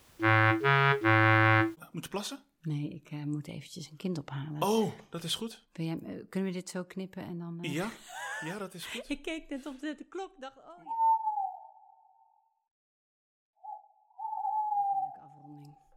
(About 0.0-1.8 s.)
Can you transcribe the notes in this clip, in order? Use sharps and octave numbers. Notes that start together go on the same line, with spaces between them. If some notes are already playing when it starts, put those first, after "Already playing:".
A2
C#3
A2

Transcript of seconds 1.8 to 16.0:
moet je plassen? Nee, ik eh, moet eventjes een kind ophalen. Oh, dat is goed. Wil jij, eh, kunnen we dit zo knippen en dan... eh, Ja, ja dat is goed. Ik keek net op de, de klok, dacht, oh ja. Ook een leuke afronding.